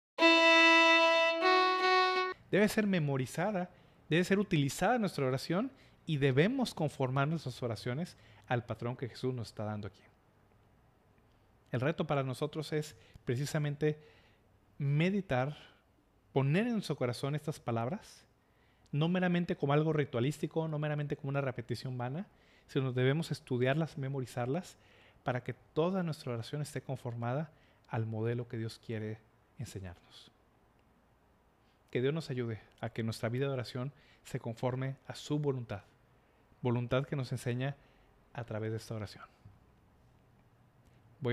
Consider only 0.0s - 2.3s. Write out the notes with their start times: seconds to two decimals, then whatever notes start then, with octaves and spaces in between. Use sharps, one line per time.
0.20 E4
1.42 F#4
1.82 F#4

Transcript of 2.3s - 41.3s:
debe ser memorizada, debe ser utilizada en nuestra oración y debemos conformar nuestras oraciones al patrón que Jesús nos está dando aquí. El reto para nosotros es precisamente meditar, poner en nuestro corazón estas palabras, no meramente como algo ritualístico, no meramente como una repetición vana, sino debemos estudiarlas, memorizarlas, para que toda nuestra oración esté conformada al modelo que Dios quiere enseñarnos. Que Dios nos ayude a que nuestra vida de oración se conforme a su voluntad, voluntad que nos enseña a través de esta oración. Voy